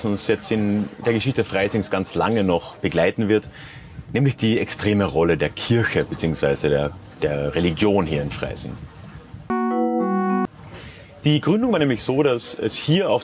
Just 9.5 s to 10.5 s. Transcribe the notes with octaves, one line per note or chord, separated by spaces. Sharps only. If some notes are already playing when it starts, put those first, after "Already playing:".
Already playing: A#3 F#4
E4 B4 F#5
G3 F#4
B3